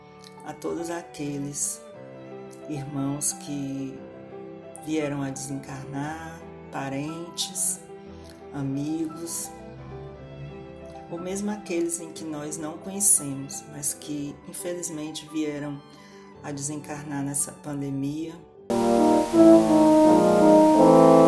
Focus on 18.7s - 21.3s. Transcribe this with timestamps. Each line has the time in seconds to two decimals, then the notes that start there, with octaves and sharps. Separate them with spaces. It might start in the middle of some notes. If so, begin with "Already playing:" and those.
Already playing: A#2 G3 A#3
18.97 D#4
19.32 A2 E3 A3 E4
19.68 D#4
20.03 A#2 F3 G#3
20.39 D#4
20.75 E3 A3 C4